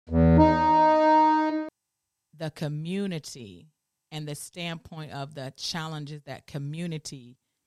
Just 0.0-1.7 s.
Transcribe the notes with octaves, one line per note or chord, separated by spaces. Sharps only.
E2
D#4